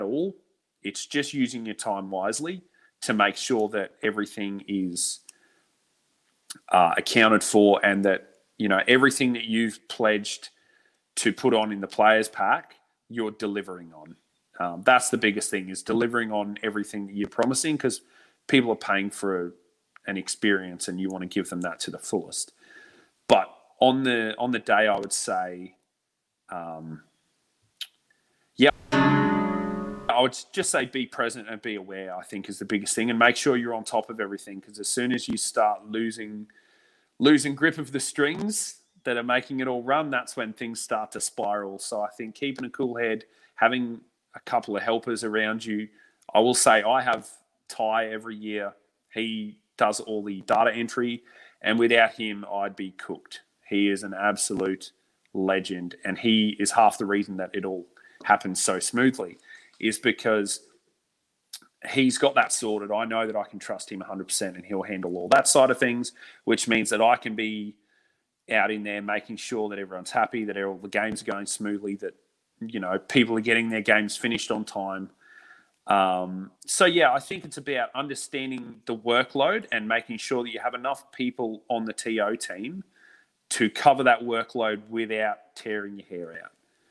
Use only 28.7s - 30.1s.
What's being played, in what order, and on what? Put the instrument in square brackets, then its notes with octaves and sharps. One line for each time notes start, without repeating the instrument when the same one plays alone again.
[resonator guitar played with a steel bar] C#3 F#3 G#3 D4